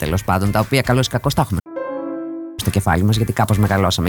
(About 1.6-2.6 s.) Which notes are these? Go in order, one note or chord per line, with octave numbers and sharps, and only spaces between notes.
E4
C5
C#4
E4
E4